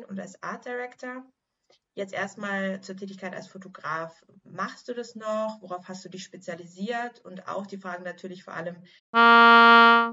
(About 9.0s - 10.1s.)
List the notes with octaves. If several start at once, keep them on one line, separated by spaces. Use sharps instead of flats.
A#3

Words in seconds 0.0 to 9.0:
und als Art Director. Jetzt erstmal zur Tätigkeit als Fotograf. Machst du das noch? Worauf hast du dich spezialisiert? Und auch die Frage natürlich vor allem,